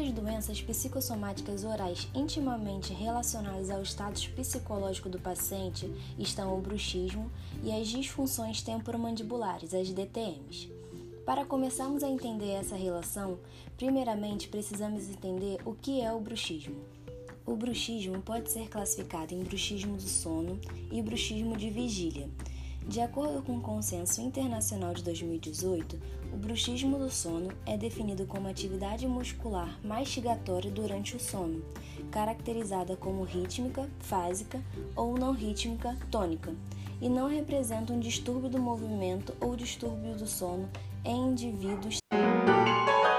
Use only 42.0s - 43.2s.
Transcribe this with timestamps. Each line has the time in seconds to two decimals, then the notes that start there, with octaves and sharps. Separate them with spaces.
42.11 F#3 G#3 F#5
42.23 F#3 A#3 B3
42.46 A#2 G3 G4 A4 F#6
42.66 G#5 C6 C#7 F7 F#7
42.87 A4 C#5 G#5 A5 B5
43.03 B4 D#5 F#5 D#6 G6 G#6